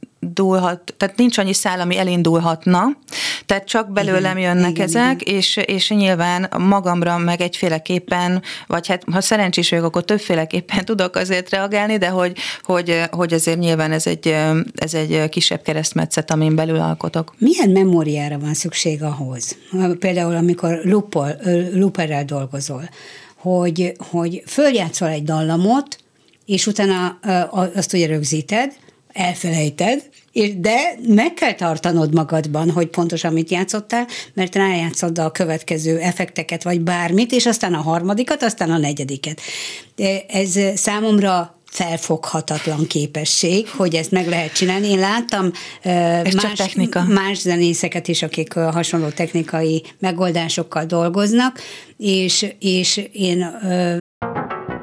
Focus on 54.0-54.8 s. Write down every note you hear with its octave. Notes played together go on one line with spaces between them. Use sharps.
A#2 F3 A3 A#3
C#3 E3 G#3 A3 B3 C4
F#4 G4 A4 C#5 D#5 E5
B1 F#4 B4